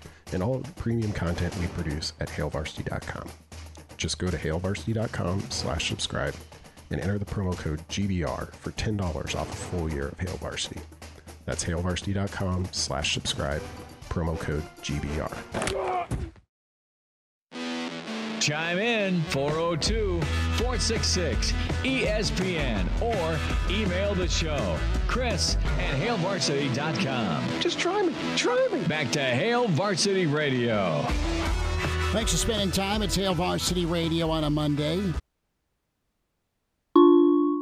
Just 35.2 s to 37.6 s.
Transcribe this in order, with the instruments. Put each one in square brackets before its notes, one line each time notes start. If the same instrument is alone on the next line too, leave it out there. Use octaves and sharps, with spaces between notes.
[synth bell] D4 F4 C#6